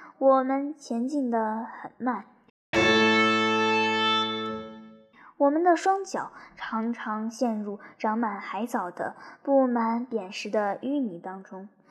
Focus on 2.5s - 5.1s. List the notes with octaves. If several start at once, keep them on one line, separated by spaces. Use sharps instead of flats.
A2 A4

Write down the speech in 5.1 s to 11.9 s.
我们的双脚常常陷入长满海藻的、布满扁石的淤泥当中。